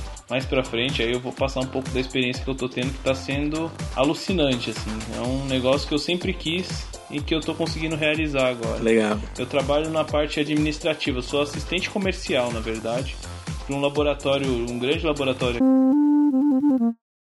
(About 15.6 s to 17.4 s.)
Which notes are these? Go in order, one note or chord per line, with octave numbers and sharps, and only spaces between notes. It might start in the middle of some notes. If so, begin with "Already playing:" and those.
Already playing: C4
D4
C4
D4
C4
D4
C4
A#3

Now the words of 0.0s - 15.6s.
mais pra frente, aí eu vou passar um pouco da experiência que eu tô tendo, que tá sendo alucinante, assim. É um negócio que eu sempre quis e que eu tô conseguindo realizar agora. Legal. Eu trabalho na parte administrativa, sou assistente comercial, na verdade, para um laboratório, um grande laboratório